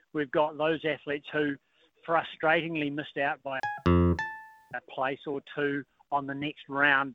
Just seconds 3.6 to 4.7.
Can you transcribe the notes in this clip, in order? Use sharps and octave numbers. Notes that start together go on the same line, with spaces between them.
G#5
F2
A5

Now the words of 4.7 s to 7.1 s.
a place or two on the next round,